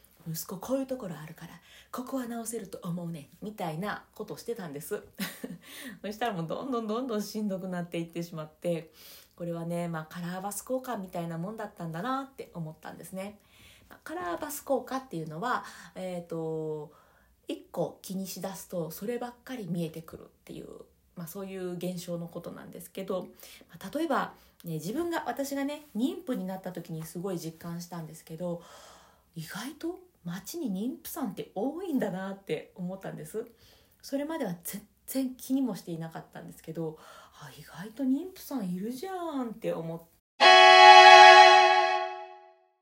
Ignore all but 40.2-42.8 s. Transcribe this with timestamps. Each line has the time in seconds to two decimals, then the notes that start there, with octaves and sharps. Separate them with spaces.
40.41 F#4 E5 G#5